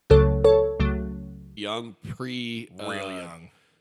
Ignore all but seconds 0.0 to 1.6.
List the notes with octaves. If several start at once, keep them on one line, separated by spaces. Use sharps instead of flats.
C#2 C#3 F#3 A3 A4 C#5
A4 C#5
C#2 C#3 F#3 A3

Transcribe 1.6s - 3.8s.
young, pre real uh, young.